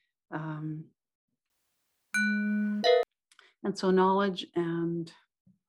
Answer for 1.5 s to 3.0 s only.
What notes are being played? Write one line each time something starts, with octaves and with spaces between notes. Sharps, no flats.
G#3 F#6 D7
A#4 B4 E5 F5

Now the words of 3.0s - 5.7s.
and so, knowledge and